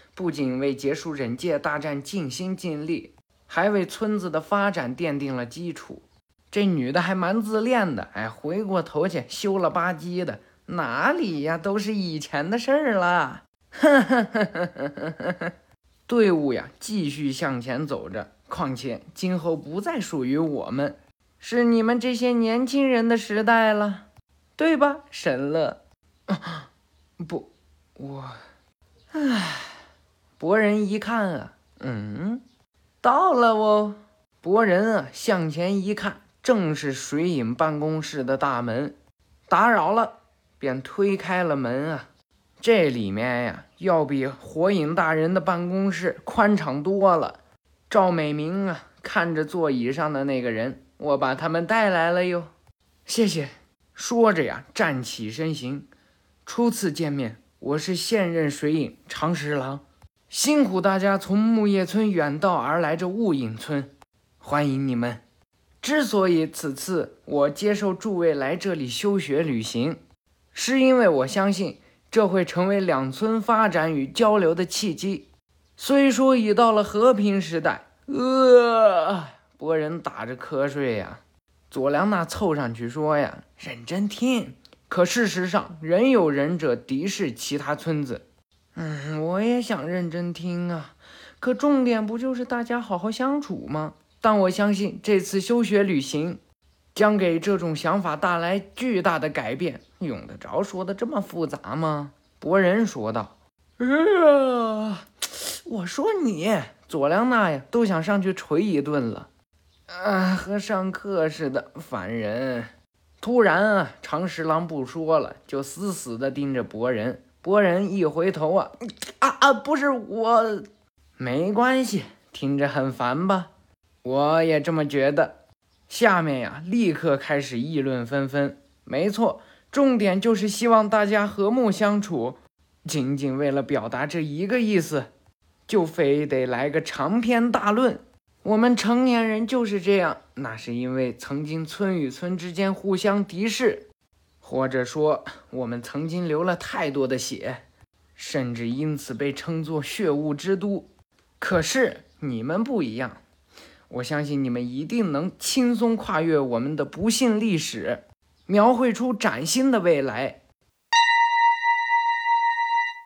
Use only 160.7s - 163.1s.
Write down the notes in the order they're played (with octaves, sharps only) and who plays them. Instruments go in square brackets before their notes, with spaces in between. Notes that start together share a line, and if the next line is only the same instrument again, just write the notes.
[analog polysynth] A#5 B6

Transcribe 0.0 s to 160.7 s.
不仅为结束忍界大战尽心尽力，还为村子的发展奠定了基础。”这女的还蛮自恋的，哎，回过头去羞了吧唧的，哪里呀，都是以前的事儿了。队伍呀，继续向前走着。况且今后不再属于我们，是你们这些年轻人的时代了，对吧，神乐？不，我……唉。博人一看啊，嗯，到了哦。博人啊，向前一看，正是水影办公室的大门。打扰了，便推开了门啊。这里面呀，要比火影大人的办公室宽敞多了。赵美明啊，看着座椅上的那个人，我把他们带来了哟，谢谢。说着呀，站起身形。初次见面，我是现任水影长十郎，辛苦大家从木叶村远道而来这雾隐村，欢迎你们。之所以此次我接受诸位来这里休学旅行，是因为我相信这会成为两村发展与交流的契机。虽说已到了和平时代，呃，博人打着瞌睡呀。佐良娜凑上去说呀：“认真听。”可事实上，仍有忍者敌视其他村子。嗯，我也想认真听啊。可重点不就是大家好好相处吗？但我相信这次休学旅行将给这种想法带来巨大的改变。用得着说的这么复杂吗？博人说道。呃。我说你佐良娜呀，都想上去捶一顿了，啊，和上课似的，烦人！突然啊，长十郎不说了，就死死的盯着博人。博人一回头啊，啊啊，不是我，没关系，听着很烦吧？我也这么觉得。下面呀，立刻开始议论纷纷。没错，重点就是希望大家和睦相处，仅仅为了表达这一个意思。就非得来个长篇大论。我们成年人就是这样，那是因为曾经村与村之间互相敌视，或者说我们曾经流了太多的血。甚至因此被称作血雾之都。可是你们不一样，我相信你们一定能轻松跨越我们的不幸历史，描绘出崭新的未来。